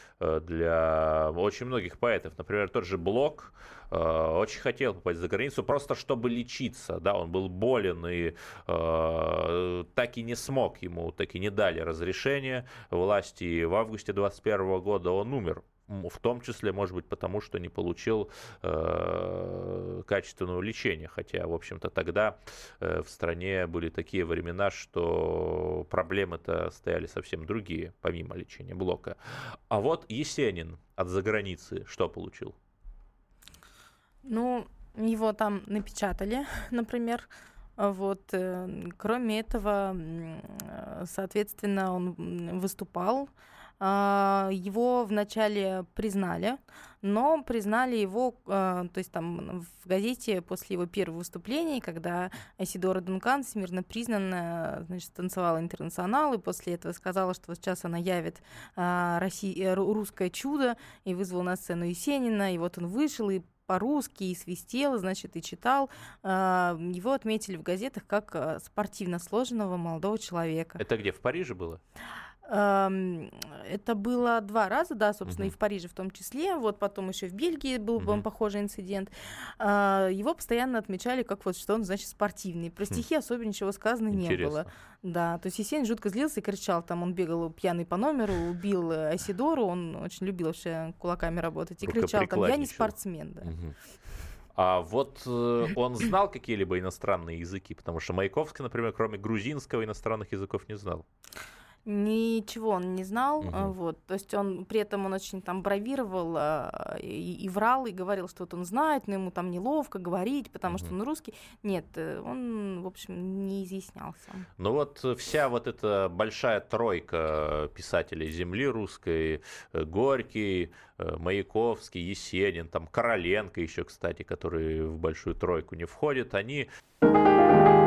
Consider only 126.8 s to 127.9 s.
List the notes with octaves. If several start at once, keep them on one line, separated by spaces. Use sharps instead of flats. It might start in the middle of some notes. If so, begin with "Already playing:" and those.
D#2 D#3 G#3 A#4
G#4
G4
F4
D#2 D#3 G#3 G4
G4
G#4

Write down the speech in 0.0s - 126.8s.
э, для очень многих поэтов. Например, тот же Блок э, очень хотел попасть за границу, просто чтобы лечиться. Да, он был болен и э, так и не смог ему, так и не дали разрешения власти. В августе 21 года он умер в том числе, может быть, потому что не получил э, качественного лечения. Хотя, в общем-то, тогда э, в стране были такие времена, что проблемы-то стояли совсем другие, помимо лечения блока. А вот Есенин от заграницы что получил? Ну, его там напечатали, например. Вот. Э, кроме этого, соответственно, он выступал его вначале признали, но признали его, а, то есть там в газете после его первого выступления, когда Асидора Дункан всемирно признанная, значит, танцевала интернационал, и после этого сказала, что сейчас она явит а, Россия, э, русское чудо, и вызвала на сцену Есенина, и вот он вышел, и по-русски и свистел, значит, и читал. Его отметили в газетах как спортивно сложенного молодого человека. Это где, в Париже было? Это было два раза, да, собственно, uh-huh. и в Париже в том числе. Вот потом еще в Бельгии был uh-huh. похожий инцидент. А, его постоянно отмечали как вот, что он, значит, спортивный. Про хм. стихи uh-huh. особо ничего сказано Интересно. не было. Да, то есть Есенин жутко злился и кричал, там он бегал пьяный по номеру, убил Асидору, он очень любил вообще кулаками работать, и кричал там, я не спортсмен, да. Uh-huh. А вот э, он знал какие-либо иностранные языки, потому что Маяковский, например, кроме грузинского иностранных языков не знал. Ничего он не знал, угу. вот, то есть он при этом он очень там бравировал а, и, и врал и говорил, что вот он знает, но ему там неловко говорить, потому угу. что он русский. Нет, э, он в общем не изъяснялся. Ну вот вся вот эта большая тройка писателей земли русской, э, Горький, Маяковский, Есенин, там Короленко еще, кстати, который в большую тройку не входит, они